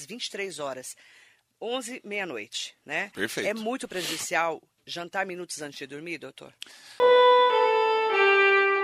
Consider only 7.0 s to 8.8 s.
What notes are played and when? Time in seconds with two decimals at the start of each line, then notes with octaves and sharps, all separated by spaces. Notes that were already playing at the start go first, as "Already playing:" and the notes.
Already playing: B4
7.51 A4
8.11 G4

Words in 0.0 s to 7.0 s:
23 horas. 11, meia-noite, né? Perfeito. É muito prejudicial jantar minutos antes de dormir, doutor?